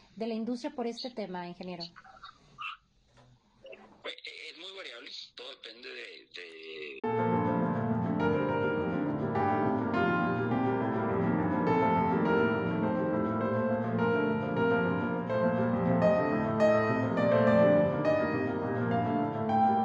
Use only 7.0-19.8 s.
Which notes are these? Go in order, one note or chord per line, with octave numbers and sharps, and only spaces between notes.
A#2 A4
F3 A#3
G2
D3 F3 A3
A#2
A3
F2
D3 A3
G2 A#4
D3 G3 C5
G2 A#4
D#3 G3 A#3
F2
D3 F3
A2
G3 A#3
G2 G4
D#3 A3
C3
G3 A#3
F2 F4
D#3 G3
A#2
G3 A#3
C3 G4
G3 A#3
A2
G3 A#3
F2
D#3 A#3
G2
F3 A#3
C3 A4
F3 A3
F2
D#3 G3 A#3
A2 A#4
G3 A#3
F2
D#3 A3
F2 C5
D#3 G3
A2
G3 A#3
A#2 C5
A3
A#2
F3 A3
G2 A#4
D3 A3
G2
F3 A#3
C3 A#4
F3 A#3
G2
F3 A#3
A#2
F3 A3 C5
A#2
G3 A#3
F2
C3 F3 A3
F2 D#5
D3 A3
A2
A3
A2 D#5
A3
C3
F3 A#3
A#2 D5
A3 C5
F2 D5
D3 G3
G2
D#3 A#3
G2 D#5
D#3 G3 A#3
C3
G3 A#3
A#2
F3 A#3
G2 F5
D3 A3
A2
A3
A2 G5
A#3
G3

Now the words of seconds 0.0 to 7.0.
de la industria por este tema, ingeniero? Pues, es muy variable, todo depende de,